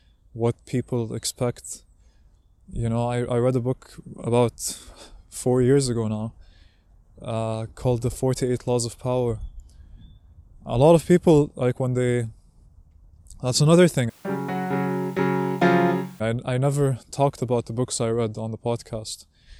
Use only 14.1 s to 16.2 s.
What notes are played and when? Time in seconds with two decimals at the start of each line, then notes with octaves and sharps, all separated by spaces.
14.25 C#3 F#3 G3 G4
14.48 F#3 F#4
14.70 C#3 F#3
15.16 C#3 F#3
15.61 C#3 F3 F#3 F4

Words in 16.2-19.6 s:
I, I never talked about the books I read on the podcast.